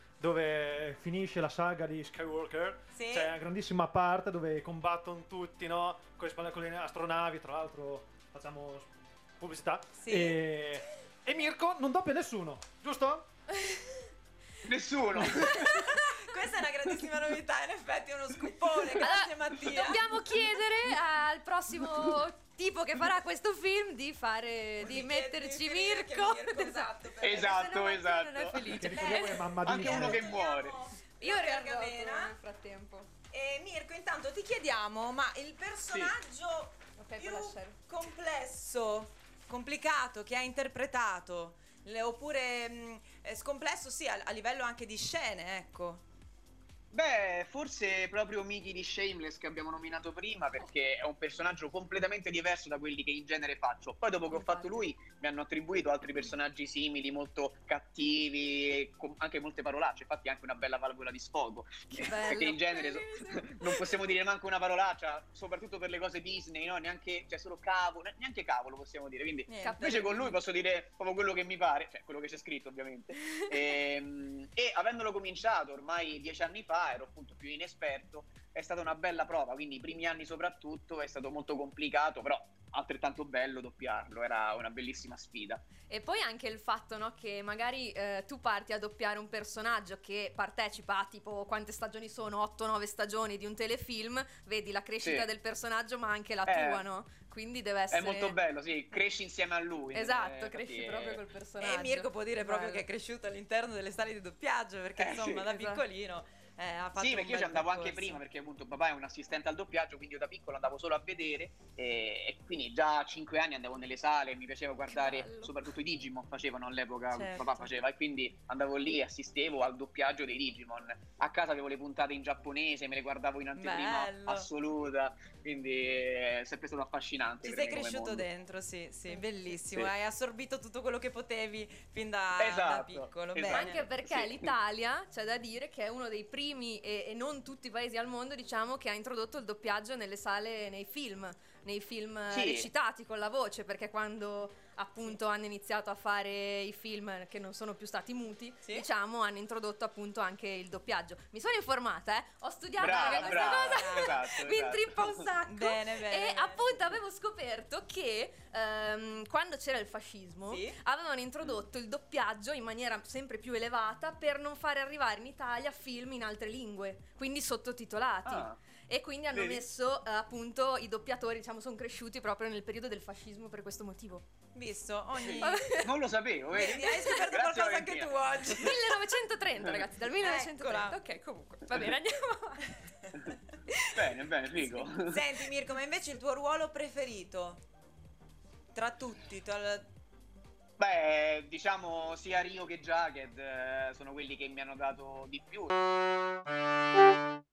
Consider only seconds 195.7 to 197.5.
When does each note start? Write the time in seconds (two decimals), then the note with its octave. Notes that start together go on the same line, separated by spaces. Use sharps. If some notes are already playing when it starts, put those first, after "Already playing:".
Already playing: F#3 F#4
196.46 D3 D4
196.95 G4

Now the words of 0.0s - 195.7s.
dove finisce la saga di Skywalker, Sì. c'è una grandissima parte dove combattono tutti, no? Con le, spalle- con le astronavi, tra l'altro facciamo pubblicità. Sì. E, e Mirko non doppia nessuno, giusto? Nessuno. Questa è una grandissima novità, in effetti è uno scoopone, grazie Allora, Mattia! Dobbiamo chiedere al prossimo tipo che farà questo film di fare di, Di metterci che Mirko. Mirko, esatto, Esatto, esatto. Non è felice. Che ricordiamo è mamma Anche di uno che muore. Io pergamena. nel frattempo. E Mirko, intanto ti chiediamo, ma il personaggio Ok, più puoi lasciare. complesso, complicato che hai interpretato, le- oppure mh, eh, scomplesso sì, a, a livello anche di scene, ecco. Beh, forse proprio Mickey di Shameless che abbiamo nominato prima perché è un personaggio completamente diverso da quelli che in genere faccio. Poi dopo che ho fatto lui mi hanno attribuito altri personaggi simili, molto cattivi, con anche molte parolacce, infatti anche una bella valvola di sfogo. Perché in genere so- non possiamo dire manco una parolaccia, soprattutto per le cose Disney, no? Neanche, cioè solo cavolo, neanche cavolo possiamo dire. Quindi Niente. Invece con lui posso dire proprio quello che mi pare, cioè quello che c'è scritto ovviamente. Ehm, e avendolo cominciato ormai dieci anni fa, ero appunto più inesperto, è stata una bella prova, quindi i primi anni soprattutto è stato molto complicato, però altrettanto bello doppiarlo, era una bellissima sfida. E poi anche il fatto no, che magari eh, tu parti a doppiare un personaggio che partecipa a tipo quante stagioni sono, 8-9 stagioni di un telefilm, vedi la crescita Sì. del personaggio ma anche la Eh. tua, no? Quindi deve essere... È molto bello, sì, cresci insieme a lui. Esatto, Eh, cresci infatti, proprio eh, col personaggio. E Mirko può dire proprio Bello. che è cresciuto all'interno delle sale di doppiaggio perché Eh, insomma sì. da Esatto. piccolino eh, ha fatto Sì, perché io ci andavo anche percorso. prima, perché appunto papà è un assistente al doppiaggio, quindi io da piccolo andavo solo a vedere e, e quindi già a 5 anni andavo nelle sale, mi piaceva guardare soprattutto i Digimon facevano all'epoca, Certo. papà faceva e quindi andavo lì e assistevo al doppiaggio dei Digimon. A casa avevo le puntate in giapponese, me le guardavo in anteprima Bello. assoluta, quindi è sempre stato affascinante. Ci sei cresciuto dentro, sì, sì, bellissimo. Sì. Hai assorbito tutto quello che potevi fin da, da Esatto, piccolo. esatto. Bene. Anche perché Sì. l'Italia, c'è da dire che è uno dei primi e, e non tutti i paesi al mondo, diciamo, che ha introdotto il doppiaggio nelle sale, nei film, nei film eh, Sì. recitati con la voce, perché quando appunto hanno iniziato a fare i film che non sono più stati muti, Sì. diciamo, hanno introdotto appunto anche il doppiaggio. Mi sono informata, eh? Ho studiato Brava, anche questa brava, cosa. esatto, Mi esatto. intrippa un sacco. Bene, bene, E bene. appunto avevo scoperto che ehm, quando c'era il fascismo Sì. avevano introdotto il doppiaggio in maniera sempre più elevata per non fare arrivare in Italia film in altre lingue, quindi sottotitolati. Ah. E quindi hanno Vedi? messo eh, appunto i doppiatori, diciamo, sono cresciuti proprio nel periodo del fascismo per questo motivo. Visto, ogni... Non lo sapevo, vedi? Vedi, hai scoperto Grazie, qualcosa anche tu oggi. 1930, ragazzi, dal 1930. Eccola. Ok, comunque. Va bene, andiamo avanti. Bene, bene, figo. Senti Mirko, ma invece il tuo ruolo preferito? Tra tutti, tra- Beh, diciamo sia Rio che Jagged eh, sono quelli che mi hanno dato di più,